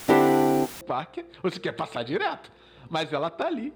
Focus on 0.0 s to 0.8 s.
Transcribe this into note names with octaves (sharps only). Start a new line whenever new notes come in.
D3 C4 D4 E4 G4 C5